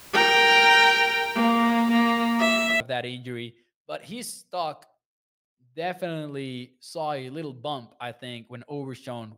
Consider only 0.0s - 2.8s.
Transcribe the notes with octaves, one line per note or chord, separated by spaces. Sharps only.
A#4 G5
A#3
A#3
E5